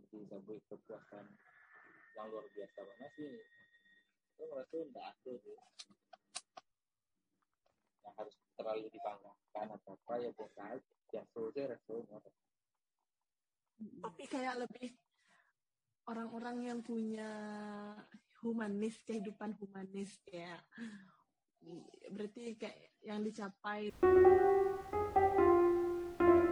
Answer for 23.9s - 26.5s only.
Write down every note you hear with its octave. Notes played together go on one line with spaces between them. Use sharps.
F#4
F#4
G4
G#4
G4
F4
F4
E4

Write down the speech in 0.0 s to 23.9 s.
disebut kepuasan yang luar biasa banget sih itu merasa tidak ada sih. Yang harus terlalu dibanggakan atau apa ya biasa aja rasanya Tapi kayak lebih orang-orang yang punya humanis, kehidupan humanis ya. Berarti kayak yang dicapai